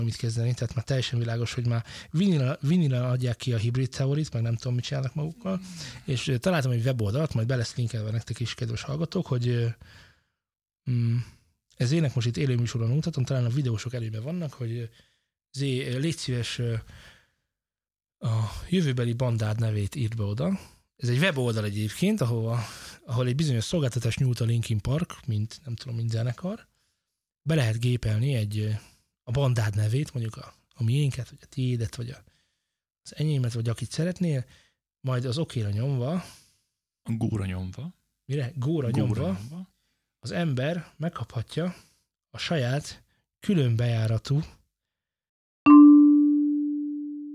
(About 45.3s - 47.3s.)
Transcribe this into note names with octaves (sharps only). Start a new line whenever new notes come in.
D4 C6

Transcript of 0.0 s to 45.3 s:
mit kezdeni, tehát már teljesen világos, hogy már vinila, vinila adják ki a hibrid teorit, meg nem tudom, mit csinálnak magukkal, és találtam egy weboldalt, majd be lesz linkelve nektek is, kedves hallgatók, hogy mm, ez ének most itt élő műsoron mutatom, talán a videósok előben vannak, hogy Zé, légy szíves a jövőbeli bandád nevét írt be oda. Ez egy weboldal egyébként, ahova ahol egy bizonyos szolgáltatást nyújt a Linkin Park, mint nem tudom, mint zenekar, be lehet gépelni egy a bandád nevét, mondjuk a, a miénket, vagy a tiédet, vagy a, az enyémet, vagy akit szeretnél, majd az okéra nyomva, A góra nyomva. mire? Góra, Góra nyomva, nyomva. az ember megkaphatja a saját külön bejáratú